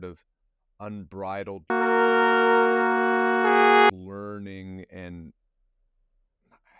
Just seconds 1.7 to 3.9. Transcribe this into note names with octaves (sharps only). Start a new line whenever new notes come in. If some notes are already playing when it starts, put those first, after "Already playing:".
Already playing: A#3 F#4
A#4
G#4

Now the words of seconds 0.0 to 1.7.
of unbridled